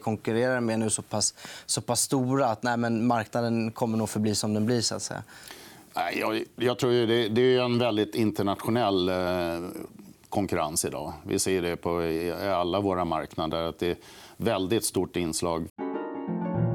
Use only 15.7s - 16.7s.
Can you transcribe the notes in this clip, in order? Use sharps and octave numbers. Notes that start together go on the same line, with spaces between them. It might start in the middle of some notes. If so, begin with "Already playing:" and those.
C#4 F#4 G4 A4 D#5 B5
D4 D#4 F4 A#4 D#5
C#4 A#5 C7
F3 A3 C4
D4 C#5
D#2 A#2 E3 A#4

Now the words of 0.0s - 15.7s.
konkurrerar med nu så pass, så pass stora att nej, men marknaden kommer nog förbli som den blir? Så att säga? Jag, jag tror det, det är en väldigt internationell eh, konkurrens idag. Vi ser det på alla våra marknader. att Det är väldigt stort inslag